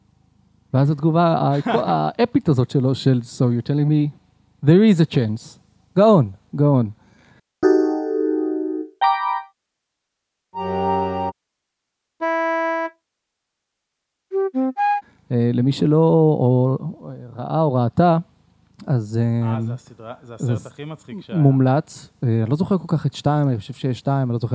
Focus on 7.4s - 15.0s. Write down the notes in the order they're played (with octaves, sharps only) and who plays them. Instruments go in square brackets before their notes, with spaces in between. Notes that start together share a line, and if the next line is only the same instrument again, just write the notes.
[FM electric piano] D#4 F#4 G4 A4
G5 A#5 B5 D6
[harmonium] F#2 F#3 G4 A#5
[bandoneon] E4
[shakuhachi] G4
C4
G#5